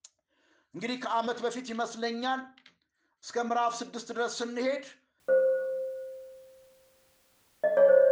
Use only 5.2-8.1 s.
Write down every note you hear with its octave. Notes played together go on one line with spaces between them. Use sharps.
C5
D#5
C#5
C5